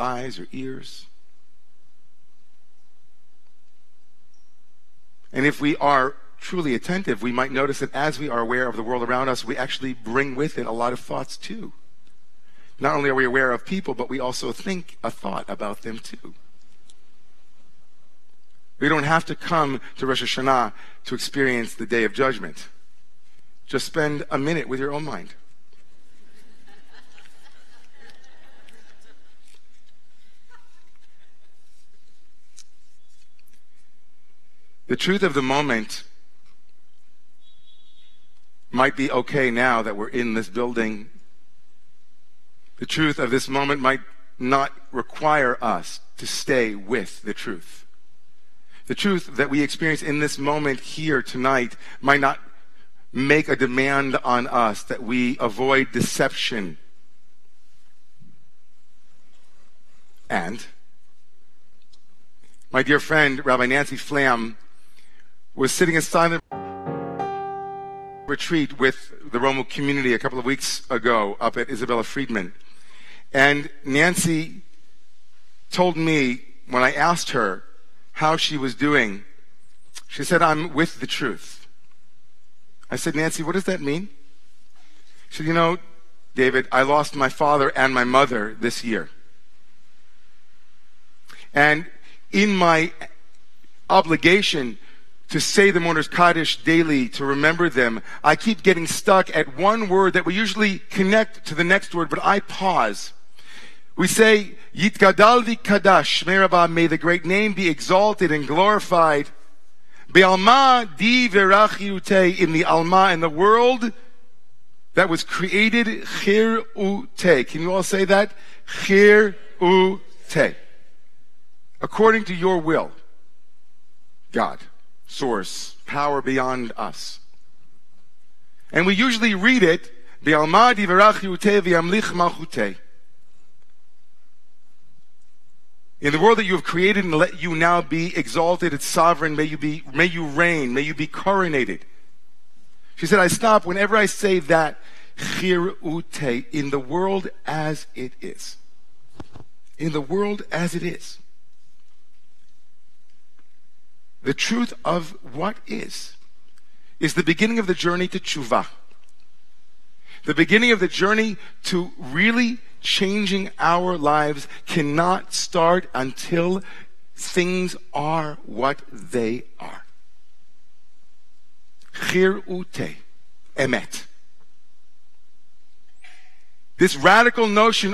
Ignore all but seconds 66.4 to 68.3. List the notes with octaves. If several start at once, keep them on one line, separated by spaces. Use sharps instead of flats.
F#2 G4
C#3 F3 A#3 C#4
G4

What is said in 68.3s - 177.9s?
retreat with the Romo community a couple of weeks ago up at Isabella Freedman. And Nancy told me when I asked her how she was doing, she said, I'm with the truth. I said, Nancy, what does that mean? She said, You know, David, I lost my father and my mother this year. And in my obligation to say the mourner's Kaddish daily, to remember them, I keep getting stuck at one word that we usually connect to the next word, but I pause. We say, Yitgadal Kadash, Merabah, may the great name be exalted and glorified. Be'alma di verachiute, in the Alma, in the world that was created, chir u. Can you all say that? Chir u. According to your will, God source, power beyond us. And we usually read it. In the world that you have created and let you now be exalted and sovereign, may you be, may you reign, may you be coronated. She said, I stop whenever I say that, in the world as it is. In the world as it is the truth of what is, is the beginning of the journey to tshuva. The beginning of the journey to really changing our lives cannot start until things are what they are. Chir ute, emet. This radical notion